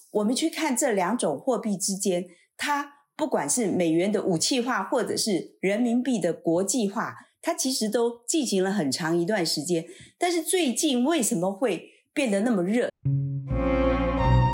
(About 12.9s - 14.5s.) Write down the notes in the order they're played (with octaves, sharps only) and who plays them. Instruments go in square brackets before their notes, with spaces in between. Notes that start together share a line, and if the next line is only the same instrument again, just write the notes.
[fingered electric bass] C#3
[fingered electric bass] A#1 [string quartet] F3 C4 C#4
[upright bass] B1 A#2 [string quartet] A#5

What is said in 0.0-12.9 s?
我们去看这两种货币之间，它不管是美元的武器化，或者是人民币的国际化，它其实都进行了很长一段时间。但是最近为什么会变得那么热？